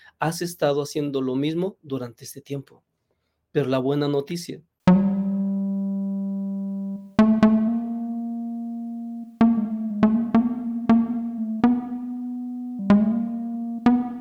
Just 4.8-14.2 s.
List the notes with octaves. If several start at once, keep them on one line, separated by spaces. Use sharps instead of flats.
F#3
G3
A3
A3
A#3
A#3
G#3
A3
G#3
A3
A#3
A#3
B3
A#3
A#3
B3
A#3
A3
B3
G3
G#3
A3
A#3
B3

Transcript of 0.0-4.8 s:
has estado haciendo lo mismo durante este tiempo. Pero la buena noticia